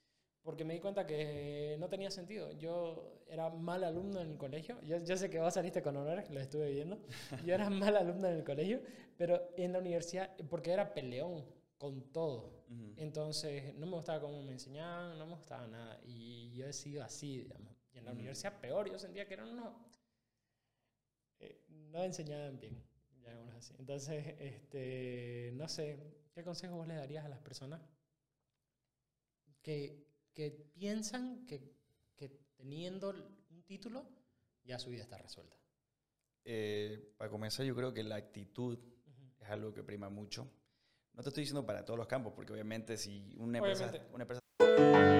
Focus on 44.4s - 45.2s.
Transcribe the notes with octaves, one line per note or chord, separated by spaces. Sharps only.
A3 B4
D3
G2